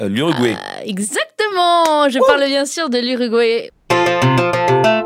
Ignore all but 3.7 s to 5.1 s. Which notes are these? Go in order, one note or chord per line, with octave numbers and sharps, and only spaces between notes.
F3 F4 A4
F3
C3
F3
F3
C3
A3